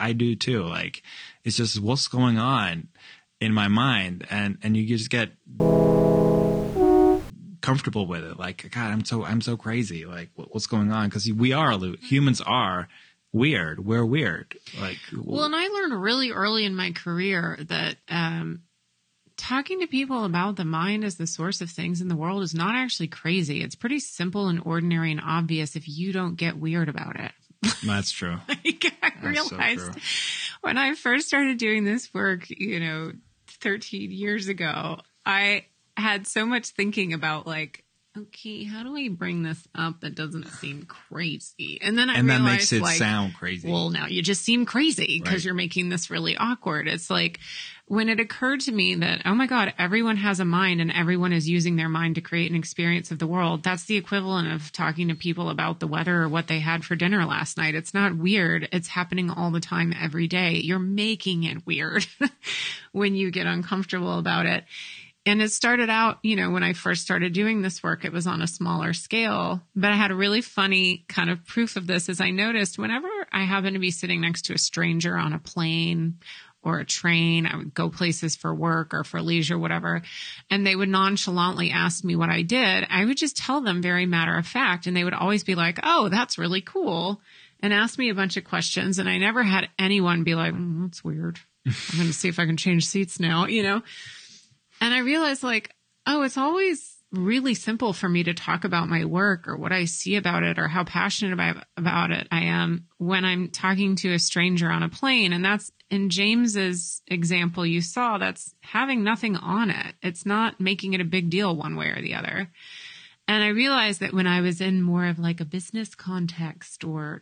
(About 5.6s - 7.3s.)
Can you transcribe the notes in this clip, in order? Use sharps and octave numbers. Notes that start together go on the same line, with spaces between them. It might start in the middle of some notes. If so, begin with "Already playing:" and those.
Already playing: C3 E3 G#3
D#4 F#4